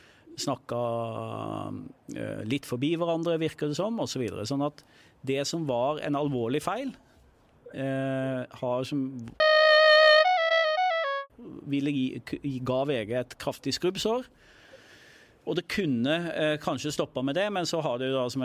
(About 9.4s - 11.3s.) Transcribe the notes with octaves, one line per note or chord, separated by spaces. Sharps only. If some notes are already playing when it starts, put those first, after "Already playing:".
Already playing: D#5
F#5
E5
E5
D#5
F#5
E5
C#5